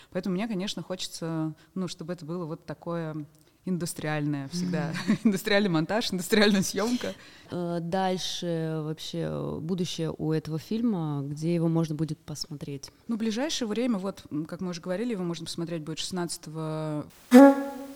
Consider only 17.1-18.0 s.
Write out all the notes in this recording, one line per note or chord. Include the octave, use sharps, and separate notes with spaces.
B3
C#4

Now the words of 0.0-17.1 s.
Поэтому мне, конечно, хочется, ну, чтобы это было вот такое индустриальная всегда. Индустриальный монтаж, индустриальная съемка. Э, дальше вообще будущее у этого фильма, где его можно будет посмотреть? Ну, в ближайшее время, вот, как мы уже говорили, его можно посмотреть будет 16 в